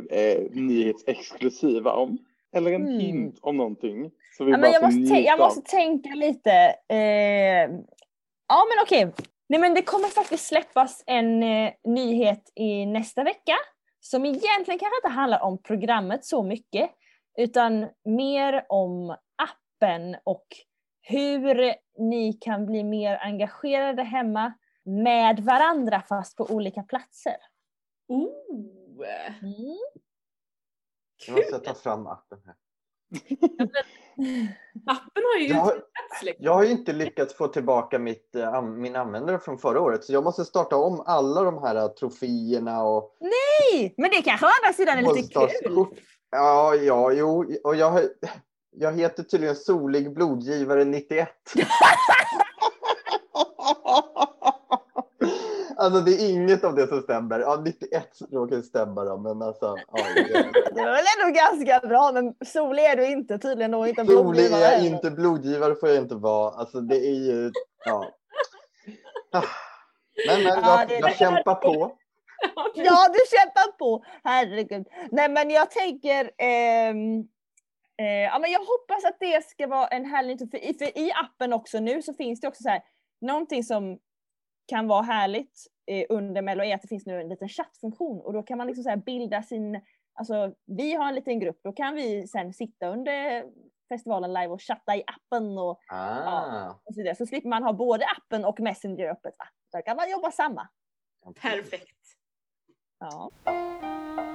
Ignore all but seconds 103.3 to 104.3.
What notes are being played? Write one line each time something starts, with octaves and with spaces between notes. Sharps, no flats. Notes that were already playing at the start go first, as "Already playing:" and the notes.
F4 F5
D#4 G5
F5